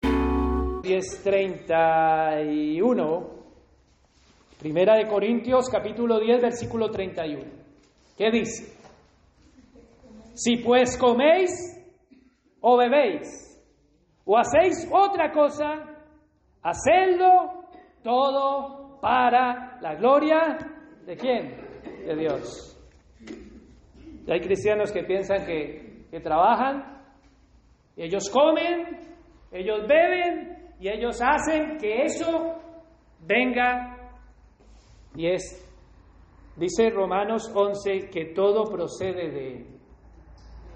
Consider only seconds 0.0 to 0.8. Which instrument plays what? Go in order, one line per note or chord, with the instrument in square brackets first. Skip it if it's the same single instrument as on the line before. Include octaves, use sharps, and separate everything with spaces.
[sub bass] C2 [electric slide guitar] B3 A4 G#5 [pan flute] C#4 [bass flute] F#4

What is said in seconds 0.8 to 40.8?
10, 31, Primera de Corintios capítulo 10 versículo 31. ¿Qué dice? Si pues coméis o bebéis o hacéis otra cosa, hacedlo todo para la gloria de quién? De Dios. Y hay cristianos que piensan que, que trabajan, y ellos comen, ellos beben y ellos hacen que eso venga y es, dice Romanos 11, que todo procede de Él.